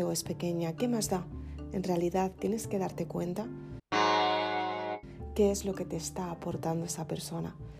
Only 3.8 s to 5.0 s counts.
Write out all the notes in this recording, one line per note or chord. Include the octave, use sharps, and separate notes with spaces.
G#2 F#3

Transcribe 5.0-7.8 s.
qué es lo que te está aportando esa persona,